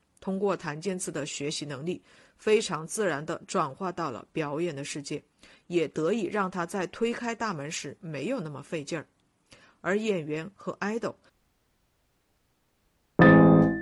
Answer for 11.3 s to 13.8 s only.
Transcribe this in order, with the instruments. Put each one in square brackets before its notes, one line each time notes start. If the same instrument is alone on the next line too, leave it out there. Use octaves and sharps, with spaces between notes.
[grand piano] A1 G#3 C4 D#6 A6